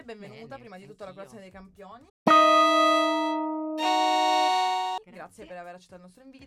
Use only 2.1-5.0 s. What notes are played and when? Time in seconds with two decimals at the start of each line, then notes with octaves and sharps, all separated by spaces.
2.27 D#4 D#5 E5
3.79 F#4 A#5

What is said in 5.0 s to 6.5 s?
Grazie. Grazie. per aver accettato il nostro invito.